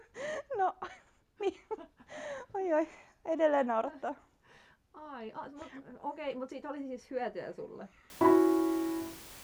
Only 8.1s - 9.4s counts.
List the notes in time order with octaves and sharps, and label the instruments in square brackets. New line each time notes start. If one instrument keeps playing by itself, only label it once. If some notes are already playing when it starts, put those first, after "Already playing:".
[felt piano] C#4 E4 F#4 B5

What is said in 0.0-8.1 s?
No, niin. Oi oi, edelleen naurattaa. Ai, okei, mutta siitä oli siis hyötyä sulle.